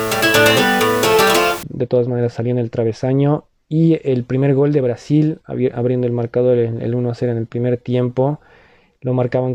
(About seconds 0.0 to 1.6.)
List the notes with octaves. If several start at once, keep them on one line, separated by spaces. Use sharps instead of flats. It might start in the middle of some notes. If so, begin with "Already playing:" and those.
Already playing: A2
G3
E4 E5
A2 D4 D5
C4 C5
G3 B3 B4
A2
F3 A3 A4
G3 G4
A3 E4
F3 F4